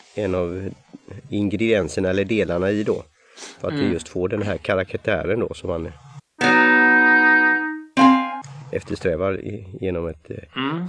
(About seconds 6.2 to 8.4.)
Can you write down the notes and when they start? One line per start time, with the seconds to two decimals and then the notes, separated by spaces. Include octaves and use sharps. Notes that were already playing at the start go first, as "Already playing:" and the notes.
6.41 F#3 B3 D#4
7.97 C4 F5 G#5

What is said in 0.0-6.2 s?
en av ingredienserna eller delarna i då. För att mm. just få den här karaktären då som man